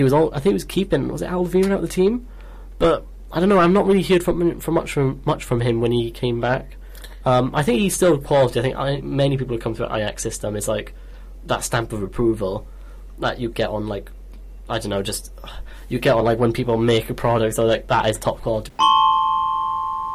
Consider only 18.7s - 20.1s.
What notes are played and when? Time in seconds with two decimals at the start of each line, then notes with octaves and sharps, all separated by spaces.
18.79 A5 C6 C#6 G7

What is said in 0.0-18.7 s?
was all I think he was keeping was it Alvira out the team, but I don't know. I'm not really heard from from much from much from him when he came back. Um, I think he's still quality. I think I, many people who come through Ajax system is like that stamp of approval that you get on like I don't know, just you get on like when people make a product, so like that is top quality